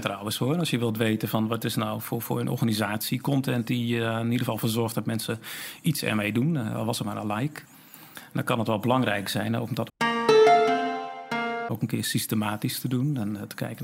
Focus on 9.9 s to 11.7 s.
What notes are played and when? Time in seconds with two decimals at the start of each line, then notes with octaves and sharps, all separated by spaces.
10.01 A#3
10.29 A4
10.47 F5
10.67 C4
11.31 A#3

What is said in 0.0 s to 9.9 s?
trouwens hoor. Als je wilt weten van wat is nou voor, voor een organisatie content die in ieder geval voor zorgt dat mensen iets ermee doen. al was er maar een like dan kan het wel belangrijk zijn om dat